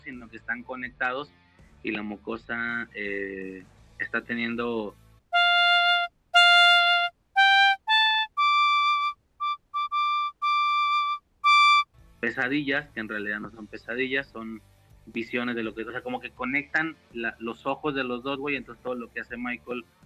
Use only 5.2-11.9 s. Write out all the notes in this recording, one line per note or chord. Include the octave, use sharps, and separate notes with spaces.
F5
F5
G5
A5
D6
D6
D6
D6
D6
D6